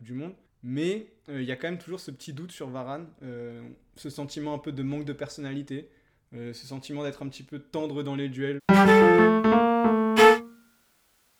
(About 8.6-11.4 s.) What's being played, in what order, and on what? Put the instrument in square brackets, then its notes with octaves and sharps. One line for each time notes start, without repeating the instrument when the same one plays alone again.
[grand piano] G3
[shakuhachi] G4
[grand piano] G3 [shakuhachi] A4
[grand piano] F3
A3
A3
A#3
A3
[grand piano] A#3 [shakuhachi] A4